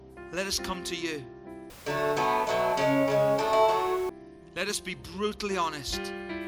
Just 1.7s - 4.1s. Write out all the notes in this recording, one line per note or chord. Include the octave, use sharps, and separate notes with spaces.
D3 F#3 A3
B2 F#3 A3 B3
B2 F#3 A3
C#3 E3 G#3 C#4
C#3 E3 G#3
A2 F#3 A3 D4
E4
A2 F#3 A3 F#4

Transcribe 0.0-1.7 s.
let us come to you.